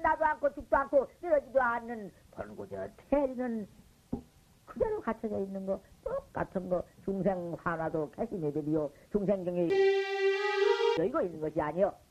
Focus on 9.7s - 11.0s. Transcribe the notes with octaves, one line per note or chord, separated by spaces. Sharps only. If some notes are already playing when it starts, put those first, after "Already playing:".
Already playing: G4
G#4
A#4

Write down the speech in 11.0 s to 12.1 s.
여의고 있는 것이 아니요